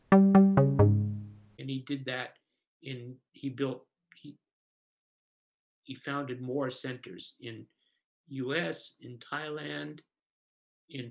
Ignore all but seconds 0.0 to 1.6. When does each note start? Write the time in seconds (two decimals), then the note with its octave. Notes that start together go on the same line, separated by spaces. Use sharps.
0.12 G3
0.35 G3
0.57 C#3
0.79 G#2